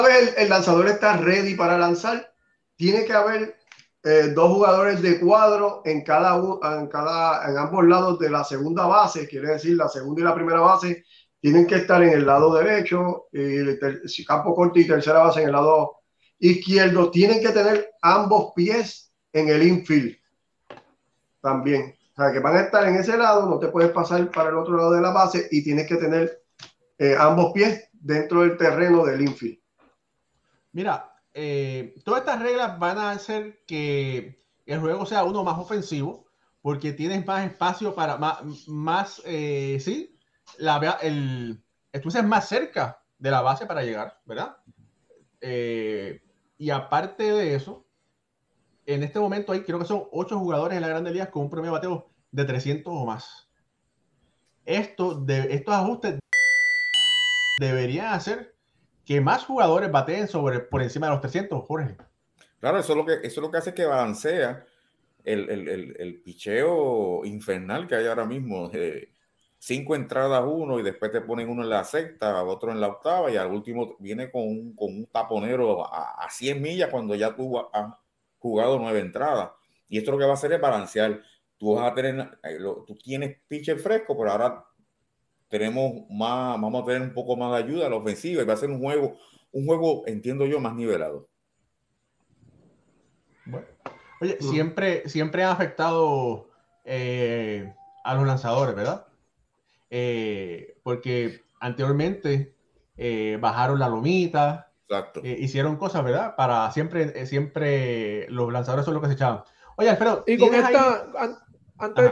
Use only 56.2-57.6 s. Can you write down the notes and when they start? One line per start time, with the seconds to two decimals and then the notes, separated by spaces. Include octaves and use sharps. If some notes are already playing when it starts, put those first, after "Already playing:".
56.33 B6
56.94 F#7